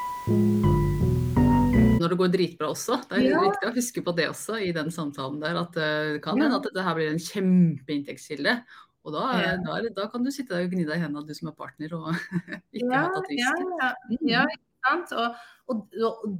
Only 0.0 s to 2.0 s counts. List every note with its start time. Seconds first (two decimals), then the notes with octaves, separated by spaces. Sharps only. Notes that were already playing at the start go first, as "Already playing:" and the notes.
Already playing: B5
0.27 A2 F3 G#3
0.63 G1 F#2 D3 F3 B5
1.01 E2 B2 F#3
1.36 G#1 F#2 D3 G3 B3 A#5
1.73 C2 B2 F#3 A3 B5